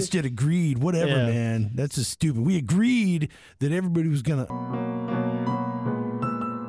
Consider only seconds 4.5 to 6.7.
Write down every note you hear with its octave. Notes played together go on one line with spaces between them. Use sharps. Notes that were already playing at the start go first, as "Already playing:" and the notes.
Already playing: B2 F#3 A#3 B5
B2 F#3 A#3
B2 F#3 A#3
B2 F#3 A#3 B5
A#2 G#3 B3
A#2 G#3 B3 E6
E6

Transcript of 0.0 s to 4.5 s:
instead of greed. Whatever, Yeah. man. That's just stupid. We agreed that everybody was gonna.